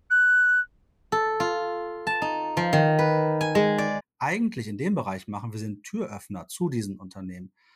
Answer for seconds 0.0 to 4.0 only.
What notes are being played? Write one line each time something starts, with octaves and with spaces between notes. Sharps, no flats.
F#6
A4
F4
A5
D#4
F3
D#3
B4
G#5
G#3
D5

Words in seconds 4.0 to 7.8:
eigentlich in dem Bereich machen, wir sind Türöffner zu diesen Unternehmen,